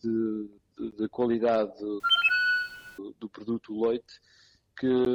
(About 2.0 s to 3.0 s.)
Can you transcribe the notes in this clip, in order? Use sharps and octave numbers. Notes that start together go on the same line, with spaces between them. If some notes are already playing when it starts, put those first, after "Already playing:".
F6
G7
F6
E7
F#6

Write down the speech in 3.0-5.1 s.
do produto leite, que